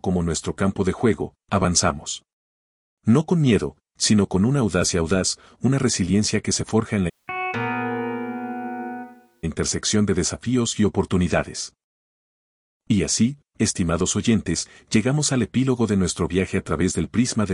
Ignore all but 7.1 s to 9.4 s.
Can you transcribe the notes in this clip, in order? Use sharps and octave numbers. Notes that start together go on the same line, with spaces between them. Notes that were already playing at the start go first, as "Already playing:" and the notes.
F#4
A#2 B3 G#4 A#4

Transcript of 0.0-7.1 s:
como nuestro campo de juego, avanzamos. No con miedo, sino con una audacia audaz, una resiliencia que se forja en la